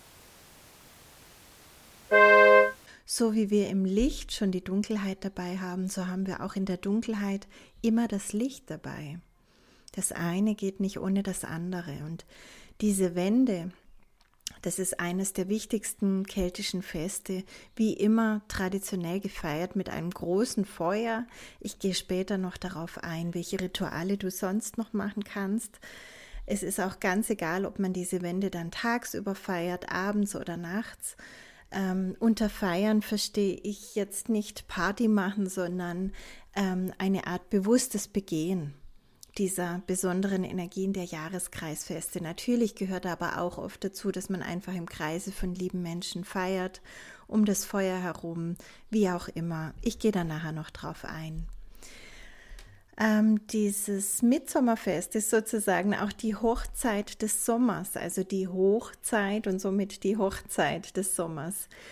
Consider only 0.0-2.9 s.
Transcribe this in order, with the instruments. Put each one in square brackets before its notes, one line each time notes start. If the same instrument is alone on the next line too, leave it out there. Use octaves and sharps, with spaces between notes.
[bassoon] G#3 [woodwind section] C5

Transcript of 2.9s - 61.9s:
so wie wir im Licht schon die Dunkelheit dabei haben, so haben wir auch in der Dunkelheit immer das Licht dabei. Das eine geht nicht ohne das andere. Und diese Wende, das ist eines der wichtigsten keltischen Feste, wie immer traditionell gefeiert mit einem großen Feuer. Ich gehe später noch darauf ein, welche Rituale du sonst noch machen kannst. Es ist auch ganz egal, ob man diese Wende dann tagsüber feiert, abends oder nachts. Ähm, unter Feiern verstehe ich jetzt nicht Party machen, sondern ähm, eine Art bewusstes Begehen dieser besonderen Energien der Jahreskreisfeste. Natürlich gehört aber auch oft dazu, dass man einfach im Kreise von lieben Menschen feiert, um das Feuer herum, wie auch immer. Ich gehe da nachher noch drauf ein. Ähm, dieses Mitsommerfest ist sozusagen auch die Hochzeit des Sommers, also die Hochzeit und somit die Hochzeit des Sommers.